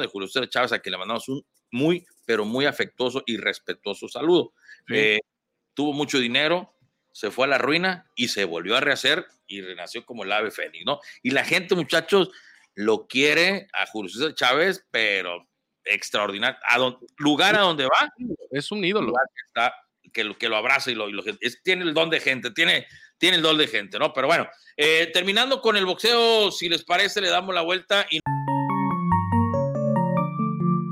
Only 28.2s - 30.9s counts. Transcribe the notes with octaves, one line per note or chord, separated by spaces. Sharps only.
C#3 A5
C#4 A#5
G3 C#6
F3 C#6
G2 A#5
A#3 A#5
C#3 C#5
A3 D5
F3 A#5
D3 D6
A3
F3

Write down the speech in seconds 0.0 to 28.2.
De Julio César Chávez, a quien le mandamos un muy, pero muy afectuoso y respetuoso saludo. Eh, tuvo mucho dinero, se fue a la ruina y se volvió a rehacer y renació como el ave fénix, ¿no? Y la gente, muchachos, lo quiere a Julio César Chávez, pero extraordinario. A lugar a donde va. Es un ídolo. Que, está, que, lo, que lo abraza y lo, tiene el don de gente, tiene, tiene el don de gente, ¿no? Pero bueno, eh, terminando con el boxeo, si les parece, le damos la vuelta y